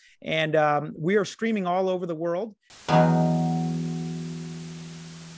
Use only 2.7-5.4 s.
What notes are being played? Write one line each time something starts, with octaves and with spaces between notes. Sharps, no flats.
E2 F#3 B3 D#4 G#5